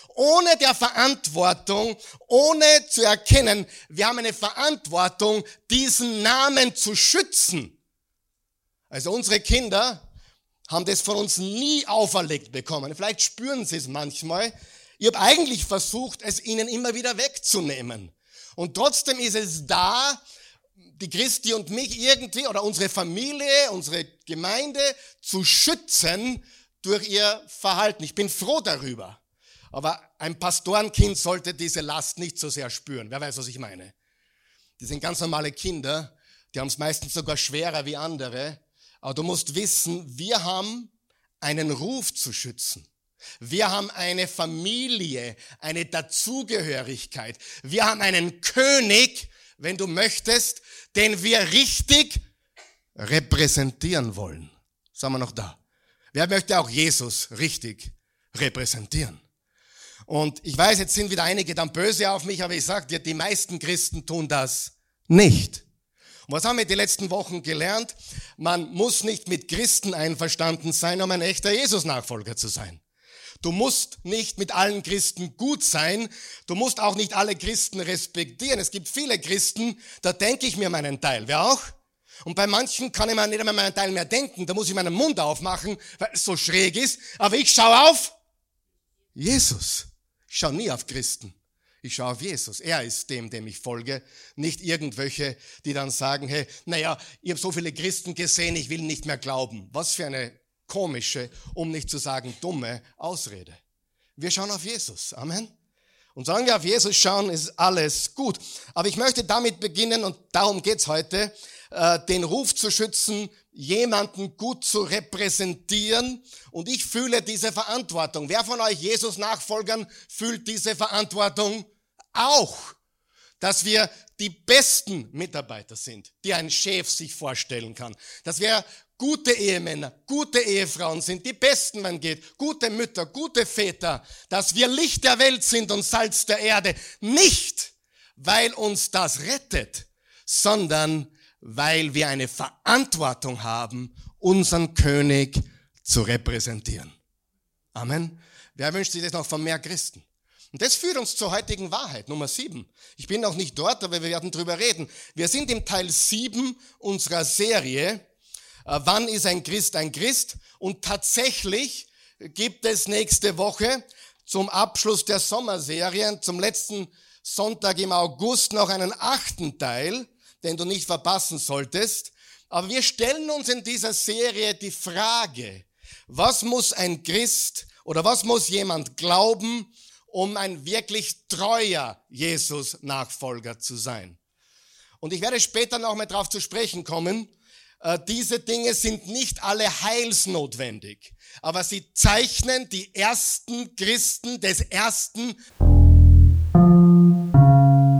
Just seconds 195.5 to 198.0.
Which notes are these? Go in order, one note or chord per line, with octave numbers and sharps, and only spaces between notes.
E1
F3
C#3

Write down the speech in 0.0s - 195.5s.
ohne der Verantwortung, ohne zu erkennen, wir haben eine Verantwortung, diesen Namen zu schützen. Also unsere Kinder haben das von uns nie auferlegt bekommen. Vielleicht spüren sie es manchmal. Ich habe eigentlich versucht, es ihnen immer wieder wegzunehmen. Und trotzdem ist es da, die Christi und mich irgendwie oder unsere Familie, unsere Gemeinde zu schützen durch ihr Verhalten. Ich bin froh darüber. Aber ein Pastorenkind sollte diese Last nicht so sehr spüren. Wer weiß, was ich meine? Die sind ganz normale Kinder, die haben es meistens sogar schwerer wie andere. Aber du musst wissen, wir haben einen Ruf zu schützen. Wir haben eine Familie, eine Dazugehörigkeit. Wir haben einen König, wenn du möchtest, den wir richtig repräsentieren wollen. Sagen wir noch da. Wer möchte auch Jesus richtig repräsentieren? Und ich weiß, jetzt sind wieder einige dann böse auf mich, aber ich sage dir, die meisten Christen tun das nicht. Und was haben wir die letzten Wochen gelernt? Man muss nicht mit Christen einverstanden sein, um ein echter Jesus-Nachfolger zu sein. Du musst nicht mit allen Christen gut sein. Du musst auch nicht alle Christen respektieren. Es gibt viele Christen, da denke ich mir meinen Teil. Wer auch? Und bei manchen kann ich mir nicht einmal meinen Teil mehr denken. Da muss ich meinen Mund aufmachen, weil es so schräg ist. Aber ich schaue auf Jesus. Ich schaue nie auf Christen. Ich schaue auf Jesus. Er ist dem, dem ich folge. Nicht irgendwelche, die dann sagen, hey, naja, ich habe so viele Christen gesehen, ich will nicht mehr glauben. Was für eine komische, um nicht zu sagen dumme Ausrede. Wir schauen auf Jesus. Amen. Und solange wir auf Jesus schauen, ist alles gut. Aber ich möchte damit beginnen, und darum geht's heute, äh, den Ruf zu schützen, jemanden gut zu repräsentieren. Und ich fühle diese Verantwortung. Wer von euch Jesus-Nachfolgern fühlt diese Verantwortung? auch, dass wir die besten Mitarbeiter sind, die ein Chef sich vorstellen kann. Dass wir gute Ehemänner, gute Ehefrauen sind, die besten, wenn geht, gute Mütter, gute Väter, dass wir Licht der Welt sind und Salz der Erde. Nicht, weil uns das rettet, sondern weil wir eine Verantwortung haben, unseren König zu repräsentieren. Amen. Wer wünscht sich das noch von mehr Christen? Und das führt uns zur heutigen Wahrheit, Nummer sieben. Ich bin noch nicht dort, aber wir werden drüber reden. Wir sind im Teil sieben unserer Serie. Äh, wann ist ein Christ ein Christ? Und tatsächlich gibt es nächste Woche zum Abschluss der Sommerserien, zum letzten Sonntag im August noch einen achten Teil, den du nicht verpassen solltest. Aber wir stellen uns in dieser Serie die Frage, was muss ein Christ oder was muss jemand glauben, um ein wirklich treuer Jesus-Nachfolger zu sein. Und ich werde später noch mal drauf zu sprechen kommen. Äh, diese Dinge sind nicht alle heilsnotwendig, aber sie zeichnen die ersten Christen des ersten